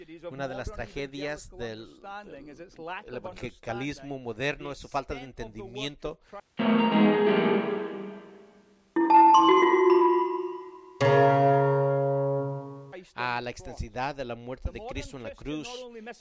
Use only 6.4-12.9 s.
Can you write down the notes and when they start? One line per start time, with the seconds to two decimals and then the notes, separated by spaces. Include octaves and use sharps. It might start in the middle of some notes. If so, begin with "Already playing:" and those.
6.59 F#3 A3 B3 A#4 C5 E5
6.79 A#5
6.91 G#3 B3 D#4 G#4
7.14 G#4
7.26 G3 A3 A#3 E4 G4 G#4
8.96 E4
9.10 A5
9.34 C6
9.48 F#4
9.62 F4
9.90 B5
11.01 C#3 A#4